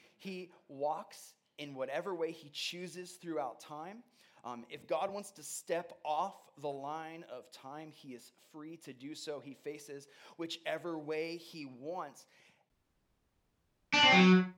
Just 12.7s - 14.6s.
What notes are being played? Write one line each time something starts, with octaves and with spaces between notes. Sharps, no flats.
D4
C4
F#3